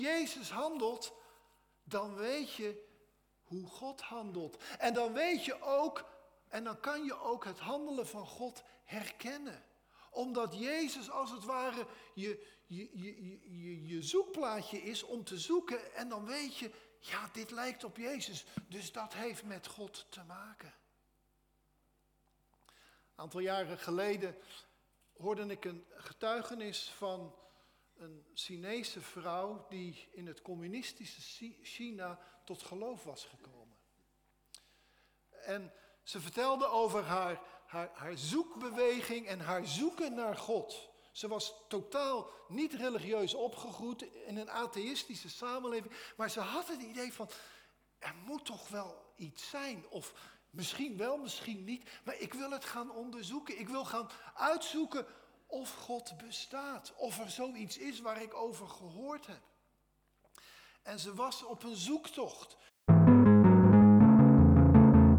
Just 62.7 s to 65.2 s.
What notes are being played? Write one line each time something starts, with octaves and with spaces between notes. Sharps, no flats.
G#2 E3
G#2 B3
G#2 G#3
G#2 F#3
G#2
G#3
G#2
C#3 A3
C#3
E2
C#3
C#3 A3
E2 A3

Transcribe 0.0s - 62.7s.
Jezus handelt, dan weet je hoe God handelt. En dan weet je ook, en dan kan je ook het handelen van God herkennen. Omdat Jezus als het ware je, je, je, je, je zoekplaatje is om te zoeken. En dan weet je, ja, dit lijkt op Jezus. Dus dat heeft met God te maken. Een aantal jaren geleden hoorde ik een getuigenis van een Chinese vrouw die in het communistische China tot geloof was gekomen. En ze vertelde over haar, haar, zoekbeweging en haar zoeken naar God. Ze was totaal niet religieus opgegroeid in een atheïstische samenleving, maar ze had het idee van, er moet toch wel iets zijn, of misschien wel, misschien niet, maar ik wil het gaan onderzoeken. Ik wil gaan uitzoeken of God bestaat, of er zoiets is waar ik over gehoord heb. En ze was op een zoektocht.